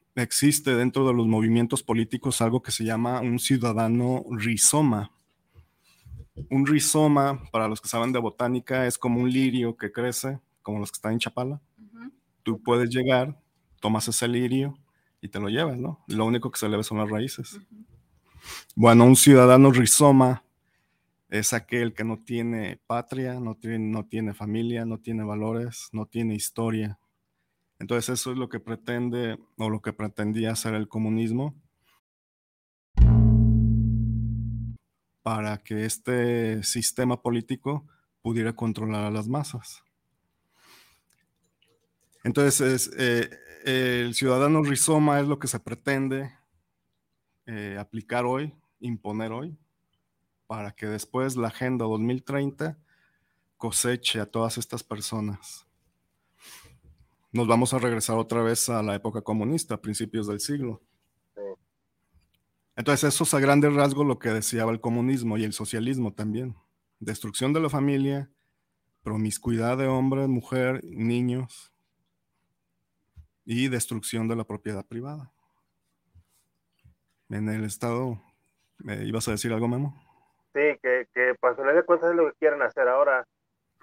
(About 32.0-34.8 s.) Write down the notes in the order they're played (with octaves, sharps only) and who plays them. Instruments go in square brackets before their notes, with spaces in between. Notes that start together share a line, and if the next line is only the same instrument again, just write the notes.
[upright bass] A#1 A3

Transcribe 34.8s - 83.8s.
para que este sistema político pudiera controlar a las masas. Entonces, eh, el ciudadano rizoma es lo que se pretende eh, aplicar hoy, imponer hoy, para que después la Agenda 2030 coseche a todas estas personas nos vamos a regresar otra vez a la época comunista, a principios del siglo. Entonces, eso es a grandes rasgos lo que deseaba el comunismo y el socialismo también. Destrucción de la familia, promiscuidad de hombre, mujer, niños y destrucción de la propiedad privada. En el Estado, ¿me ibas a decir algo, Memo? Sí, que, que para de cuentas es lo que quieren hacer ahora.